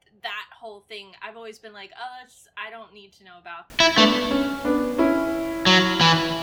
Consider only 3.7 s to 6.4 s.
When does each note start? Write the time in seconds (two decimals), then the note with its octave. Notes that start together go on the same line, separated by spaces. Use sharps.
3.80 E4
3.97 A3 B3 D4
4.31 C#4
4.65 B3 D4
4.98 C#4 E4
5.66 F#3
6.01 E3